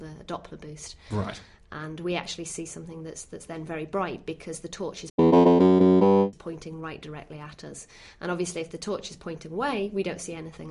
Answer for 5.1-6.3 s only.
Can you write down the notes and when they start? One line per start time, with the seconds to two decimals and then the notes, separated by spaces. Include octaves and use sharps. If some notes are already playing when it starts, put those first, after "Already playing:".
5.18 E2
5.32 F2
5.45 F2
5.59 F#2
5.80 F#2
6.01 G2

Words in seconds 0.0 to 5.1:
a, Doppler boost. Right. And we actually see something that's that's then very bright because the torch is